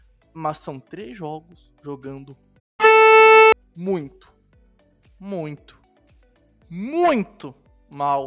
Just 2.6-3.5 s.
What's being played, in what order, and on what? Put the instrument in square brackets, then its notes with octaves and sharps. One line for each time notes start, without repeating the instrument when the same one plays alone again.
[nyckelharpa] A4